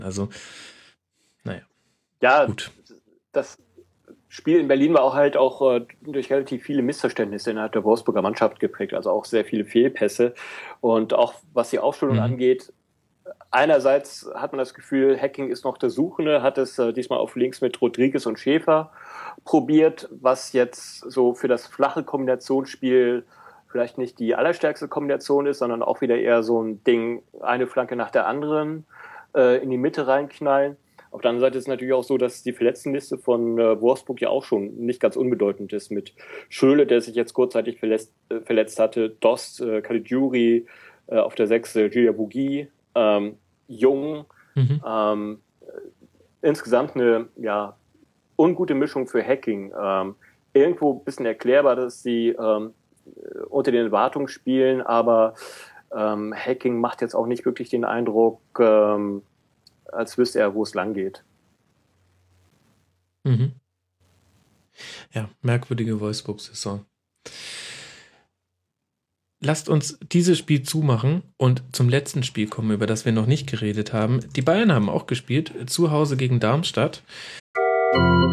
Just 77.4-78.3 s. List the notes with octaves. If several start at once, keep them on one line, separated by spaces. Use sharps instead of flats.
G4 A#4 E5 F#5
F2 C3 F3 F4 B5 F6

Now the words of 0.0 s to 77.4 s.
Also, naja. Ja, gut. Das, Spiel in Berlin war auch halt auch äh, durch relativ viele Missverständnisse innerhalb der Wolfsburger Mannschaft geprägt, also auch sehr viele Fehlpässe. Und auch was die Aufstellung mhm. angeht, einerseits hat man das Gefühl, Hacking ist noch der Suchende, hat es äh, diesmal auf links mit Rodriguez und Schäfer probiert, was jetzt so für das flache Kombinationsspiel vielleicht nicht die allerstärkste Kombination ist, sondern auch wieder eher so ein Ding, eine Flanke nach der anderen äh, in die Mitte reinknallen. Auf der anderen Seite ist es natürlich auch so, dass die Verletztenliste von äh, Wolfsburg ja auch schon nicht ganz unbedeutend ist. Mit Schöle, der sich jetzt kurzzeitig verletzt, äh, verletzt hatte, Dost, äh, Caligiuri, äh, auf der 6 äh, Julia Bougie, ähm, Jung. Mhm. Ähm, äh, insgesamt eine ja, ungute Mischung für Hacking. Ähm, irgendwo bisschen erklärbar, dass sie ähm, unter den Erwartungen spielen, aber ähm, Hacking macht jetzt auch nicht wirklich den Eindruck, ähm, als wüsste er, wo es lang geht. Mhm. Ja, merkwürdige Wolfsburg-Saison. Lasst uns dieses Spiel zumachen und zum letzten Spiel kommen, über das wir noch nicht geredet haben. Die Bayern haben auch gespielt, zu Hause gegen Darmstadt.